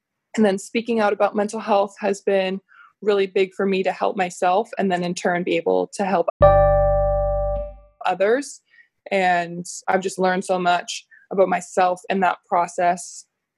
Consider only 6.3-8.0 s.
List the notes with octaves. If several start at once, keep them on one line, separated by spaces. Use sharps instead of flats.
G1 D5 G5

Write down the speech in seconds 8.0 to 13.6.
others. And I've just learned so much about myself in that process.